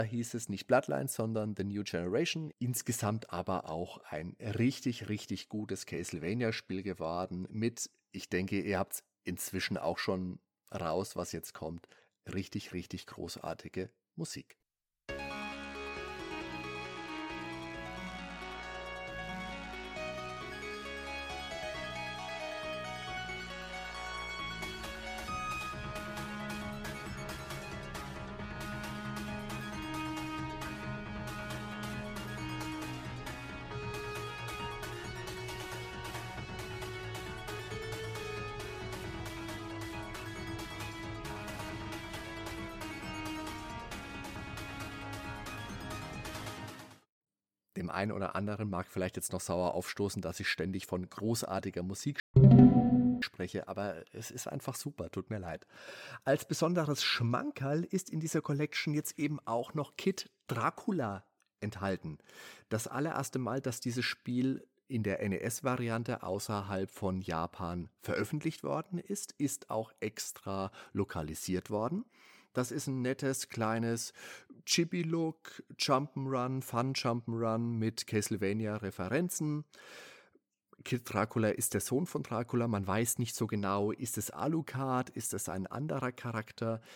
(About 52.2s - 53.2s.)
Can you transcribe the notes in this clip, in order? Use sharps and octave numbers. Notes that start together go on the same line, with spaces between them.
C3
G3
A#3
B3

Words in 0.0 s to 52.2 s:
Da hieß es nicht Bloodlines, sondern The New Generation. Insgesamt aber auch ein richtig, richtig gutes Castlevania-Spiel geworden. Mit, ich denke, ihr habt inzwischen auch schon raus, was jetzt kommt. Richtig, richtig großartige Musik. Einen oder anderen mag vielleicht jetzt noch sauer aufstoßen, dass ich ständig von großartiger Musik